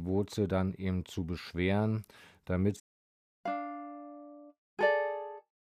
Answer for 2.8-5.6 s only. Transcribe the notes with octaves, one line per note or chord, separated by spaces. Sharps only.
D4 F5
G#4 A4 D5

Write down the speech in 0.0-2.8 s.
Wurzel dann eben zu beschweren, damit